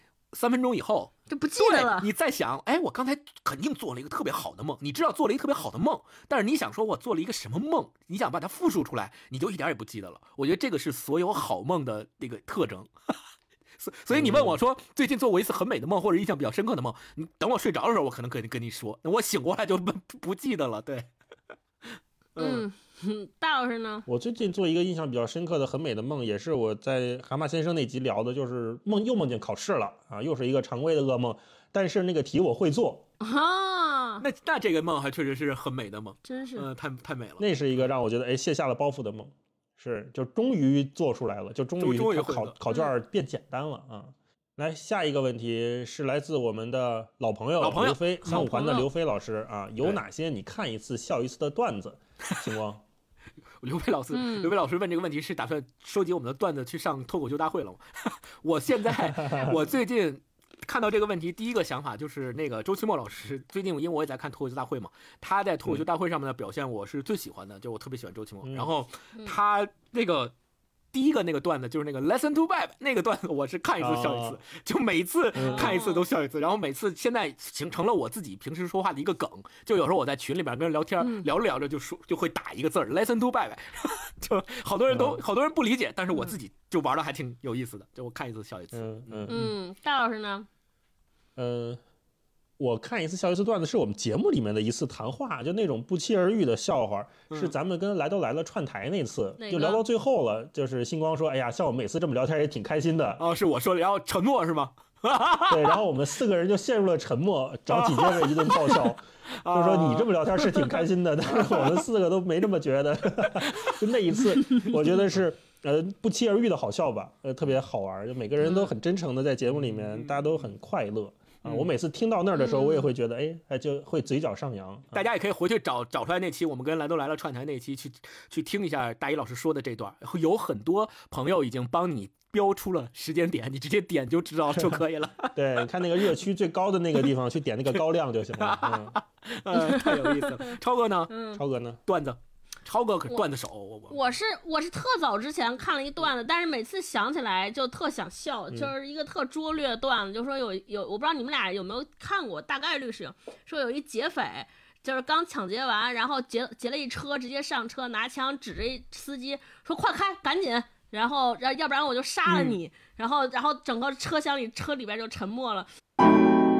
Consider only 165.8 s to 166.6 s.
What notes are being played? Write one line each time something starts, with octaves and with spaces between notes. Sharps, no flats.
C3 F#3 A3 D#4 G5 B5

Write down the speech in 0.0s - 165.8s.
三分钟以后就不记得了。你再想，哎，我刚才肯定做了一个特别好的梦。你知道做了一个特别好的梦，但是你想说我做了一个什么梦？你想把它复述出来，你就一点也不记得了。我觉得这个是所有好梦的那个特征。所所以你问我说最近做过一次很美的梦或者印象比较深刻的梦，你等我睡着的时候，我可能可以跟你说。我醒过来就不不记得了。对，嗯。大老师呢？我最近做一个印象比较深刻的很美的梦，也是我在蛤蟆先生那集聊的，就是梦又梦见考试了啊，又是一个常规的噩梦，但是那个题我会做啊。那那这个梦还确实是很美的梦，真是，嗯，太太美了。那是一个让我觉得哎卸下了包袱的梦，是就终于做出来了，就终于考考卷变简单了啊。来下一个问题是来自我们的老朋友刘飞三五环的刘飞老师啊，有哪些你看一次笑一次的段子？星光。刘飞老师，刘飞老师问这个问题是打算收集我们的段子去上脱口秀大会了吗？我现在，我最近看到这个问题，第一个想法就是那个周奇墨老师。最近因为我也在看脱口秀大会嘛，他在脱口秀大会上面的表现，我是最喜欢的，就我特别喜欢周奇墨。然后他那个。第一个那个段子就是那个 lesson to bad 那个段子，我是看一次笑一次，就每次看一次都笑一次。然后每次现在形成了我自己平时说话的一个梗，就有时候我在群里边跟人聊天，聊着聊着就说就会打一个字 lesson to bad，就好多人都好多人不理解，但是我自己就玩的还挺有意思的，就我看一次笑一次。嗯嗯嗯，大老师呢？嗯。我看一次笑一次段子是我们节目里面的一次谈话，就那种不期而遇的笑话，是咱们跟来都来了串台那次，就聊到最后了。就是星光说：“哎呀，像我们每次这么聊天也挺开心的。”哦，是我说的，然后沉默是吗？对，然后我们四个人就陷入了沉默，找紧接着一顿爆笑，就说你这么聊天是挺开心的， 但是我们四个都没这么觉得。就那一次，我觉得是呃不期而遇的好笑吧，呃特别好玩，就每个人都很真诚的在节目里面，大家都很快乐。啊，我每次听到那儿的时候，我也会觉得，哎，哎，就会嘴角上扬。大家也可以回去找找出来那期，我们跟兰都来了串台那期，去去听一下大一老师说的这段。有很多朋友已经帮你标出了时间点，你直接点就知道就可以了。对，看那个热区最高的那个地方去点那个高亮就行了。嗯， 太有意思了。超哥呢？超哥呢？段子。超哥可段子手，我我我是我是特早之前看了一段子，但是每次想起来就特想笑，就是一个特拙劣的段子，就说有有我不知道你们俩有没有看过，大概率是说有一劫匪，就是刚抢劫完，然后劫劫了一车，直接上车拿枪指着司机说快开，赶紧。然后，要要不然我就杀了你。然后，然后整个车厢里车里边就沉默了。